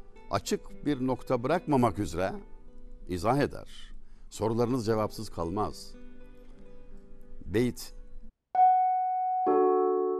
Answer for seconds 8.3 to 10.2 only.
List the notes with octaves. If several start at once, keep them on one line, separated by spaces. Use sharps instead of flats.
F#5
D4 F#4 A4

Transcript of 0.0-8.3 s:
açık bir nokta bırakmamak üzere izah eder. Sorularınız cevapsız kalmaz. Beyt